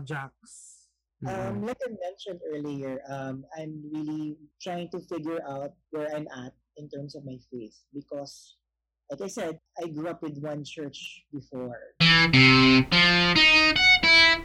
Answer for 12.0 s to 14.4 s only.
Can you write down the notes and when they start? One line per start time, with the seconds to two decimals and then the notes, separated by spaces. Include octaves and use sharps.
12.01 E3
12.34 C3
12.92 F3
13.36 D#4
13.76 F#5
14.04 E4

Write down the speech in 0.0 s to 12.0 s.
Jax. Um, like I mentioned earlier, um, I'm really trying to figure out where I'm at in terms of my faith because, like I said, I grew up with one church before.